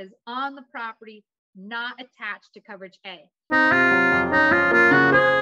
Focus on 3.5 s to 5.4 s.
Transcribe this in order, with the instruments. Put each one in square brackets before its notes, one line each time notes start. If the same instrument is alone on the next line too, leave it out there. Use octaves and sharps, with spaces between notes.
[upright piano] C4 [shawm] D#4
[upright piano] C3 [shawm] F4
[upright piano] F#3
F2
[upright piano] C#4 [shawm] D#4
[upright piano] F3 [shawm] F4
[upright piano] A#3 [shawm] F4
[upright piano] C#3 [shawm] F#4
[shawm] G#4 [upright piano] C5